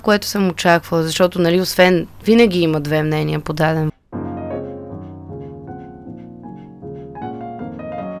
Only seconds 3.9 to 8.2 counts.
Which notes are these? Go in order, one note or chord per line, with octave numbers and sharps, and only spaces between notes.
F#2 C#3 F3 A#3 D#4
F5
D#5
C#3 G#3 C4 F4 C#5
F#2 D#3 F#3
D#2 C#3 G#3 C#4 F4
D#2 C#3 F3 G#3 C4 F#5
A#2 F3 C4 D#4
C#3 F#3 A#3 D#4 G#5
D#2 C#3 F3 G#3
G#5
A#2 G#3 C#4 F4 F#5
F5
F2 D#3 A#3 F5
D#5
F5
F#3 C#4 D#5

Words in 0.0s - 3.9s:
което съм очаквала, защото, нали, освен, винаги има две мнения по даден